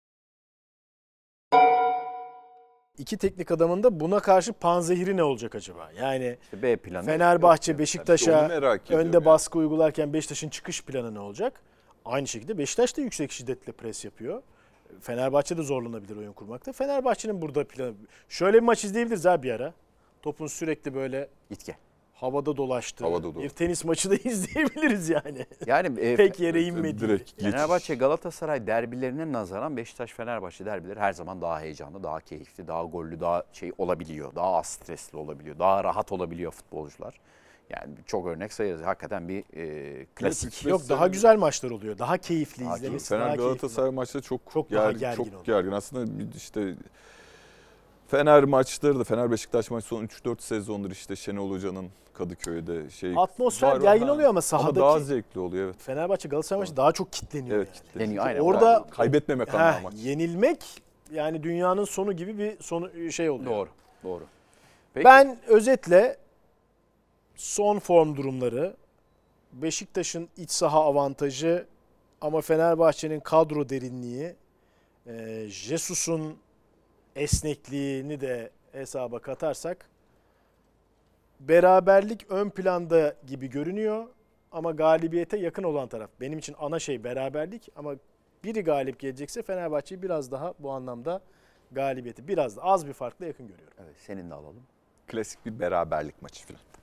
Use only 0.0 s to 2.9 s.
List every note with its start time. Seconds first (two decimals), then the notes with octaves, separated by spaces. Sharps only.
1.52 A#4 F#5 B5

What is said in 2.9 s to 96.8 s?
İki teknik adamın da buna karşı panzehiri ne olacak acaba? Yani İşte B planı. Fenerbahçe Beşiktaş'a önde yani. baskı uygularken Beşiktaş'ın çıkış planı ne olacak? Aynı şekilde Beşiktaş da yüksek şiddetle pres yapıyor. Fenerbahçe de zorlanabilir oyun kurmakta. Fenerbahçe'nin burada planı. Şöyle bir maç izleyebiliriz abi bir ara. Topun sürekli böyle Git gel. Havada dolaştığı Havada bir tenis maçı da izleyebiliriz yani. Yani e, Pek yere. Direkt geçiş. Fenerbahçe Galatasaray derbilerine nazaran Beşiktaş Fenerbahçe derbileri her zaman daha heyecanlı, daha keyifli, daha gollü, daha şey olabiliyor. Daha az stresli olabiliyor. Daha rahat olabiliyor futbolcular. Yani çok örnek sayarız. Hakikaten bir e, klasik. Yok daha güzel maçlar oluyor. Daha keyifli Daha izlemesi. Fener daha keyifli. Galatasaray maçta çok Çok daha ger- gergin çok oluyor. gergin. Aslında işte Fener maçları da Fener Beşiktaş maçı son 3-4 sezondur işte Şenol Hoca'nın Kadıköy'de şey Atmosfer var- ha. oluyor ama sahadaki daha zevkli oluyor evet. Fenerbahçe Galatasaray maçı daha çok kitleniyor. Evet. yani. kitleniyor. Aynen. Orada kaybetmemek anlamı maç. yenilmek yani dünyanın sonu gibi bir sonu şey oluyor. Doğru. Doğru. Peki. Ben özetle son form durumları Beşiktaş'ın iç saha avantajı ama Fenerbahçe'nin kadro derinliği e, Jesus'un esnekliğini de hesaba katarsak beraberlik ön planda gibi görünüyor ama galibiyete yakın olan taraf. Benim için ana şey beraberlik ama biri galip gelecekse Fenerbahçe'yi biraz daha bu anlamda galibiyeti biraz da az bir farkla yakın görüyorum. Evet, senin de alalım. Klasik bir beraberlik maçı falan.